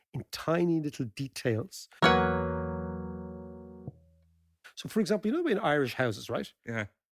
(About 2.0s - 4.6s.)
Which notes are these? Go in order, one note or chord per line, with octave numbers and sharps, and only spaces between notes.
E2 E3 F#3 A#3 A#4 B4 C#5 F#5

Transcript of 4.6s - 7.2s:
So, for example, you know in Irish houses, right? Yeah.